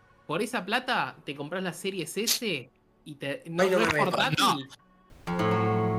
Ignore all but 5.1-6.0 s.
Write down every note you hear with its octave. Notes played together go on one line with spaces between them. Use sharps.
F2
A2
F#3